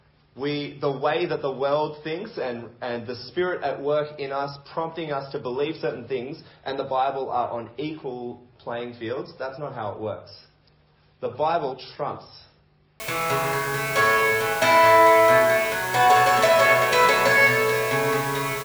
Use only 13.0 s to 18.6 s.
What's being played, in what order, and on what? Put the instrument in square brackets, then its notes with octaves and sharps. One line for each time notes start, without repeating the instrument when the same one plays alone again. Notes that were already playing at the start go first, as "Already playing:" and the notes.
Already playing: [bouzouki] A3
E3
C#3
C#3
A3
A2 A4 C#5
A3
E3
A2 E4 A4
A2
A3
B2
A3
F#3
B2 F#4 B4
A4 C#5
B2
A4 C#5
A3
B4 E5
B2 A4 C#5
A3
B4 E5
F#3
A4 C#5
B2 A4 C#5
B2
A3
C#3
C#3
A3